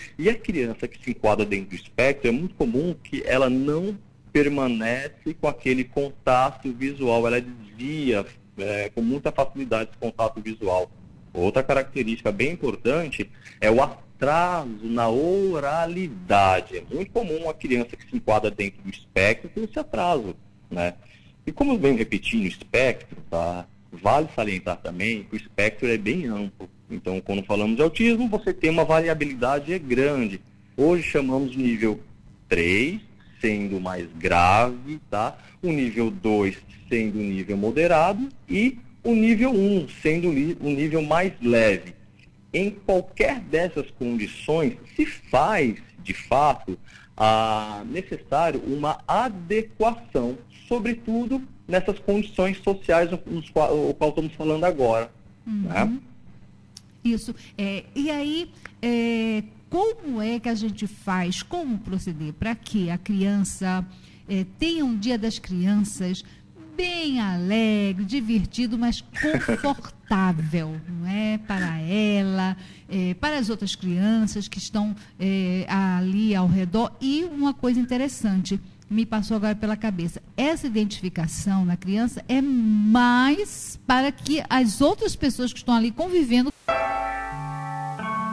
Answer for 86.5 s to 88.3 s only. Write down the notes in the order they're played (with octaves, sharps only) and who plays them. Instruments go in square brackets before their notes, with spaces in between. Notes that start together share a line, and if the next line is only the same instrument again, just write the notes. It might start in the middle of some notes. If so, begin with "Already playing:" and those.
[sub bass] G1 [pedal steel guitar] C#4 G4 A4 [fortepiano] E5
[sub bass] D3
[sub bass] F#3 [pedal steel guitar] A3 C#6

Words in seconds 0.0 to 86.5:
E a criança que se enquadra dentro do espectro, é muito comum que ela não permanece com aquele contato visual, ela desvia é, com muita facilidade de contato visual. Outra característica bem importante é o atraso na oralidade. É muito comum uma criança que se enquadra dentro do espectro ter esse atraso, né? E como eu venho repetindo, o espectro, tá? Vale salientar também que o espectro é bem amplo. Então, quando falamos de autismo, você tem uma variabilidade grande. Hoje chamamos de nível 3, sendo mais grave, tá? O nível 2 sendo o nível moderado e o nível 1 sendo o nível mais leve. Em qualquer dessas condições, se faz, de fato, necessário uma adequação, sobretudo nessas condições sociais nos qual, o qual estamos falando agora. Uhum. Né? Isso. É, e aí, é, como é que a gente faz, como proceder para que a criança é, tenha um dia das crianças bem alegre, divertido, mas confortável, não é? Para ela, é, para as outras crianças que estão é, ali ao redor. E uma coisa interessante, me passou agora pela cabeça. Essa identificação na criança é mais para que as outras pessoas que estão ali convivendo